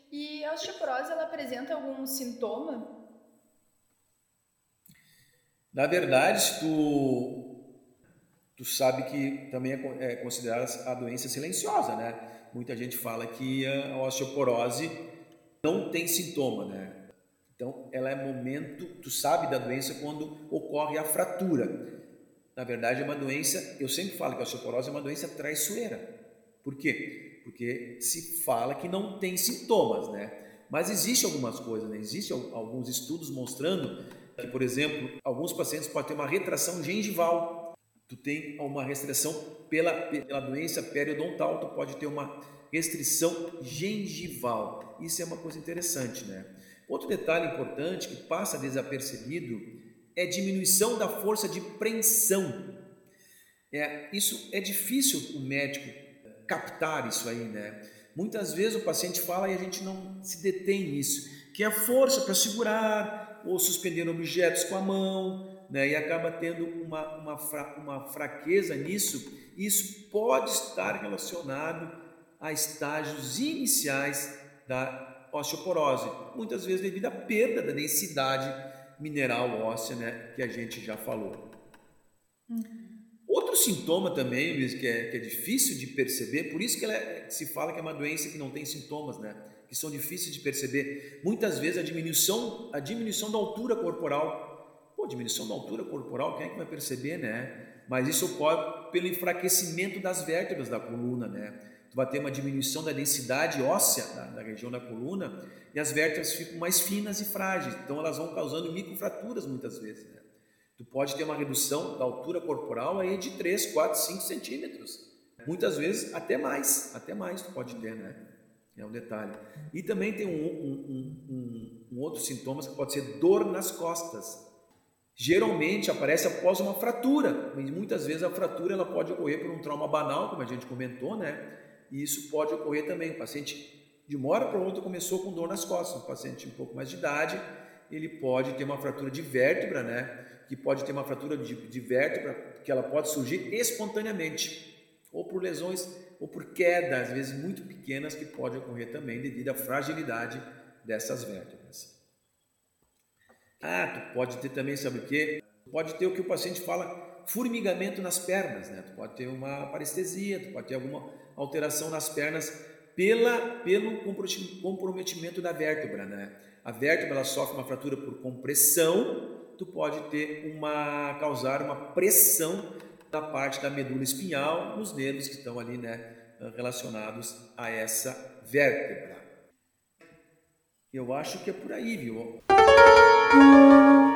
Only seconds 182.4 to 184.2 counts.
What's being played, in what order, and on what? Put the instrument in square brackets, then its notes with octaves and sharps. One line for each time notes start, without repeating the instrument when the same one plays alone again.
[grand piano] G4
A4
C#5
A#4
A4
A#4
[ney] C#4 [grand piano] A#4
[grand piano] C#5
D5
D5